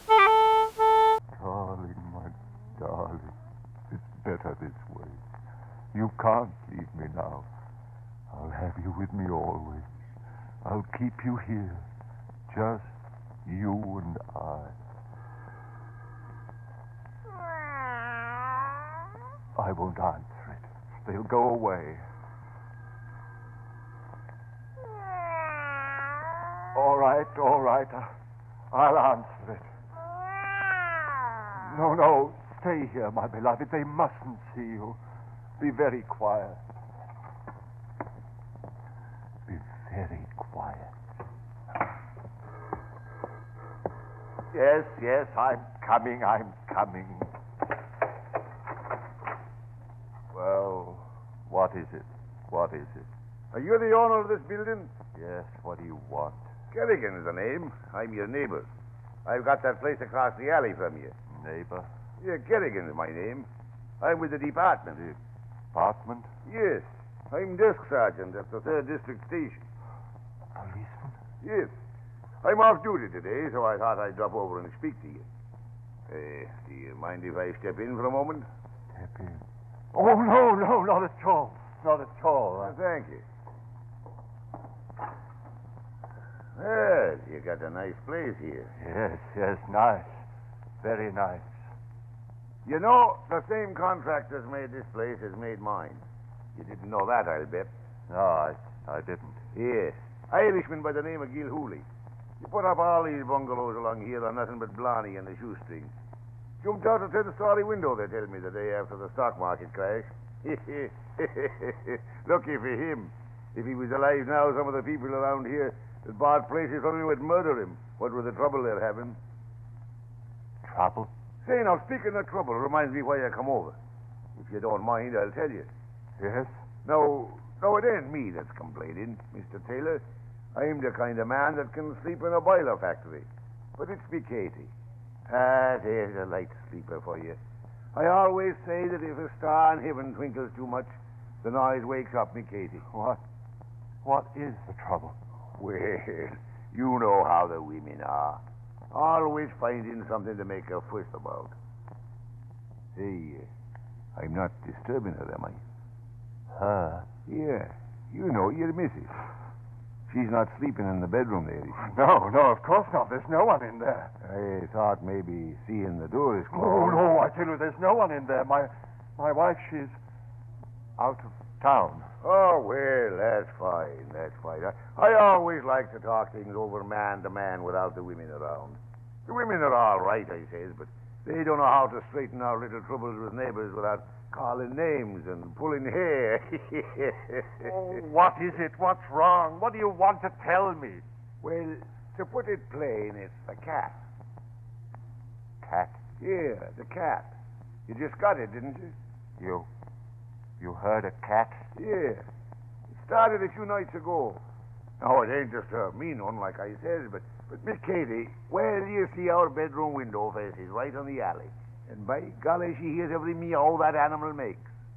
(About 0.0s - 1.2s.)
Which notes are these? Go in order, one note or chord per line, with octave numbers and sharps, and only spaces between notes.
A4
G4
A4
A4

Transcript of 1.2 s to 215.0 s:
darling, my darling, it's better this way. You can't leave me now. I'll have you with me always. I'll keep you here, just you and I. I won't answer it. They'll go away. All right, all right. I'll answer it. No, no, stay here, my beloved. They mustn't see you. Be very quiet. Be very Yes, yes, I'm coming, I'm coming. Well, what is it? What is it? Are you the owner of this building? Yes, what do you want? Kerrigan's the name. I'm your neighbor. I've got that place across the alley from you. Neighbor? Yeah, Kerrigan's my name. I'm with the department. Apartment? Yes. I'm desk sergeant at the third district station. Policeman? Yes. I'm off duty today, so I thought I'd drop over and speak to you. Uh, do you mind if I step in for a moment? Step in. Oh, no, no, not at all. Not at all. Uh, thank you. Well, you got a nice place here. Yes, yes, nice. Very nice. You know, the same contractors made this place as made mine. You didn't know that, I'll bet. No, I, I didn't. Yes. Irishman by the name of Gil Hooley. He put up all these bungalows along here on nothing but Blarney and the shoestring. Jumped out a ten-story window, they tell me, the day after the stock market crash. Lucky for him. If he was alive now, some of the people around here that bought places from him would murder him. What with the trouble they're having. Trouble? Say, now, speaking of trouble, reminds me why I come over. If you don't mind, I'll tell you. Yes? No, no, it ain't me that's complaining, Mr. Taylor. I'm the kind of man that can sleep in a boiler factory. But it's me Katie. Ah, there's a light sleeper for you. I always say that if a star in heaven twinkles too much, the noise wakes up me Katie. What? What is the trouble? Well, you know how the women are. Always finding something to make a fuss about. Hey, uh, I'm not disturbing her, am I? Her? Yeah, you know, your missus. She's not sleeping in the bedroom there, is she? No, no, of course not. There's no one in there. I thought maybe seeing the door is closed. Oh, no, I tell you, there's no one in there. My, my wife, she's out of town. Oh, well, that's fine. That's fine. I, I always like to talk things over man to man without the women around. The women are all right, I says, but they don't know how to straighten our little troubles with neighbors without calling names and pulling hair. Oh, what is it? What's wrong? What do you want to tell me? Well, to put it plain, it's the cat. Cat? Yeah, the cat. You just got it, didn't you? You. You heard a cat? Yeah. It started a few nights ago. Now, it ain't just a mean one, like I said, but, but Miss Katie, well, you see our bedroom window faces right on the alley. And by golly, she hears every meow that animal makes.